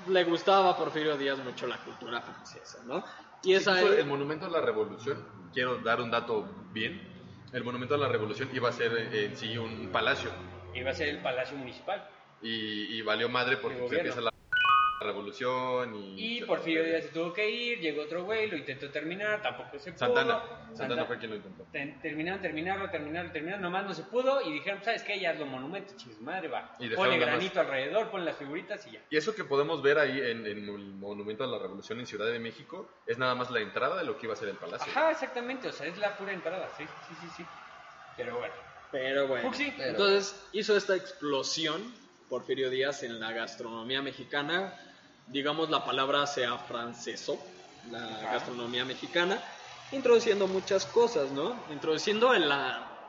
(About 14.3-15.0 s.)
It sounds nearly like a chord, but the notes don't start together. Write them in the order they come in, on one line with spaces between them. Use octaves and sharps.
F#6 F#7 D#7 C#6 D#6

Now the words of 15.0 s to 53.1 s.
revolución y... Y Porfirio Díaz se tuvo que ir, llegó otro güey, lo intentó terminar, tampoco se pudo. Santana. Santa- Santana fue quien lo intentó. Ten- Terminaron, terminaron, terminaron, terminaron, nomás no se pudo y dijeron, ¿sabes qué? Ya es lo monumento, chis madre, va. Y Ponle más- granito alrededor, ponle las figuritas y ya. Y eso que podemos ver ahí en, en el monumento a la revolución en Ciudad de México es nada más la entrada de lo que iba a ser el palacio. Ajá, exactamente, o sea, es la pura entrada, sí, sí, sí, sí. Pero bueno. Pero bueno, Fuxi. entonces hizo esta explosión Porfirio Díaz en la gastronomía mexicana. Digamos la palabra se afrancesó, la Ajá. gastronomía mexicana, introduciendo muchas cosas, ¿no? Introduciendo en la,